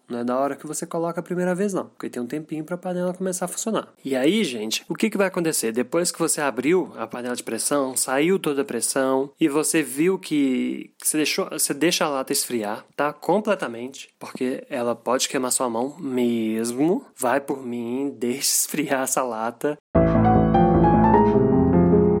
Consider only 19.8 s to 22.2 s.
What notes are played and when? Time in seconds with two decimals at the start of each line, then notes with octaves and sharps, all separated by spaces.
19.95 A1 E5
20.15 A2
20.25 F#5
20.35 A1
20.54 F3 G5
20.74 A1
20.84 G#5
20.94 A2
21.04 A5
21.13 G#3 A#5
21.33 C3
21.52 F2
21.73 F3
21.92 G#3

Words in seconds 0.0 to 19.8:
Não é da hora que você coloca a primeira vez, não. Porque tem um tempinho para a panela começar a funcionar. E aí, gente, o que, que vai acontecer? Depois que você abriu a panela de pressão, saiu toda a pressão e você viu que você, deixou, você deixa a lata esfriar, tá? Completamente, porque ela pode queimar sua mão mesmo. Vai por mim, deixa esfriar essa lata.